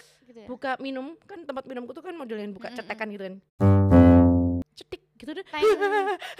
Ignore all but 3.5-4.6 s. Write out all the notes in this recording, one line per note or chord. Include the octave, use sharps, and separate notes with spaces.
G2
F2